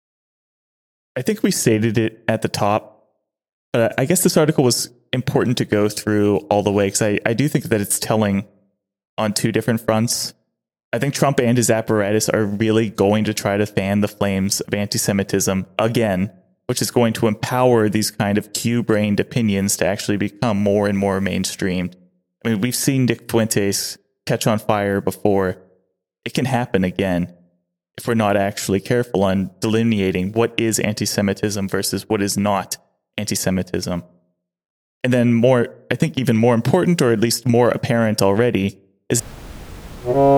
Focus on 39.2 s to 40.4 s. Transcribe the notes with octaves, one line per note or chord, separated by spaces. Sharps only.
B2
C#3